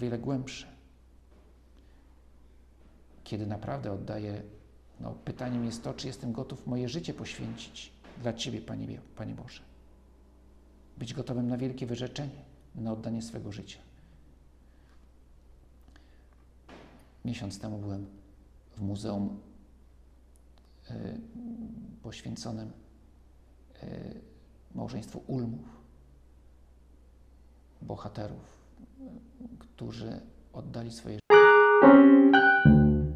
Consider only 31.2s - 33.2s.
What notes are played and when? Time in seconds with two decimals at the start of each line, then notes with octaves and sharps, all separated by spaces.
31.30 G#4 A#5 D6 F#6
31.82 C4 C#4 G4
32.34 G5 F#6
32.65 D2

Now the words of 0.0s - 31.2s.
wiele głębsze. Kiedy naprawdę oddaję no, pytaniem jest to, czy jestem gotów moje życie poświęcić dla Ciebie, Panie, Panie Boże. Być gotowym na wielkie wyrzeczenie, na oddanie swego życia. Miesiąc temu byłem w muzeum y, poświęconym y, małżeństwu Ulmów, bohaterów, y, którzy oddali swoje